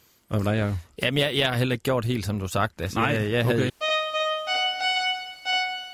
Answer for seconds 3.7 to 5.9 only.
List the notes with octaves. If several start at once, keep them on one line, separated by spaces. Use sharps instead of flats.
D#5
D#5
F#5
F#5
F#5